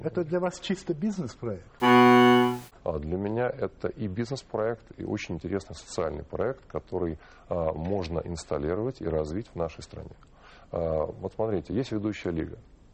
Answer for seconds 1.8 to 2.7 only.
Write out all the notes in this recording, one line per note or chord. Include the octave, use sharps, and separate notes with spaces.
B2